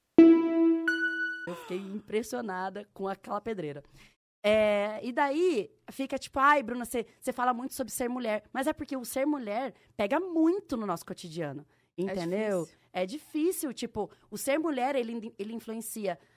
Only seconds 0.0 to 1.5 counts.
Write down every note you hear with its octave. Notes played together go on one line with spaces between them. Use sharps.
E4
F#6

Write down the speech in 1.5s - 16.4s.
Eu fiquei impressionada com aquela pedreira. É, e daí fica tipo, ai, Bruna, você fala muito sobre ser mulher. Mas é porque o ser mulher pega muito no nosso cotidiano. Entendeu? difícil. É difícil. Tipo, o ser mulher, ele, ele influencia